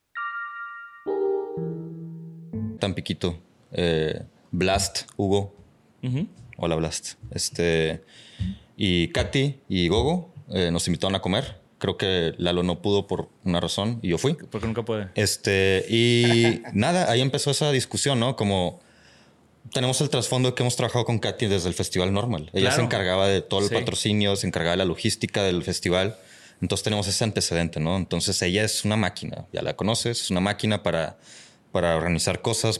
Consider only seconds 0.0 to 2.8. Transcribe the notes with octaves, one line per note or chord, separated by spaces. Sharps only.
D6 F6 A#6
D#4 G4 G#4 A#4
E3
G#2 A3